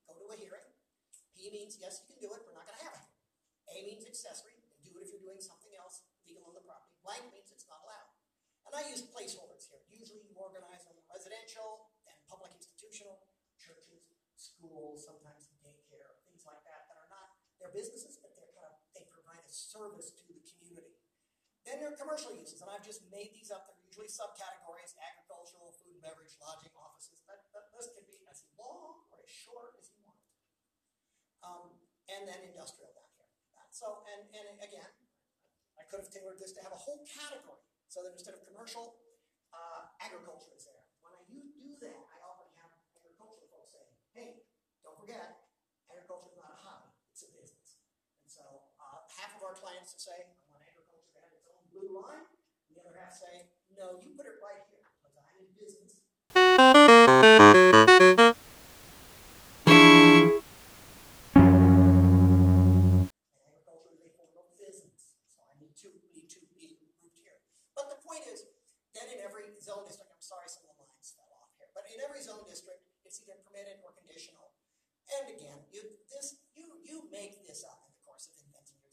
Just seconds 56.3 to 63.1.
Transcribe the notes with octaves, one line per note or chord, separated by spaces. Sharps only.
F#4
C4
D4
A#3
C3
A3
G#2
F#3
A2
F#4
F#3
A#3
E3 F3 D4 E4 G#4 C#6
F#2 F3 C#4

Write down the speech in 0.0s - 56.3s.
Go to a hearing. P means yes, you can do it. We're not going to have it. A means accessory. Do it if you're doing something else legal on the property. Blank means it's not allowed. And I use placeholders here. Usually you organize them residential, then public institutional, churches, schools, sometimes daycare, things like that that are not their businesses, but they're kind of they provide a service to the community. Then there are commercial uses, and I've just made these up. They're usually subcategories: agricultural, food and beverage, lodging, offices. That, that can be as long or as short as you want. Um, and then industrial down here. So, and, and again, I could have tailored this to have a whole category, so that instead of commercial, uh, agriculture is there. When I do that, I often have agricultural folks saying, hey, don't forget, agriculture is not a hobby, it's a business. And so, uh, half of our clients will say, I want agriculture to have its own the blue line, and the other half say, no, you put it right here, because I'm in business,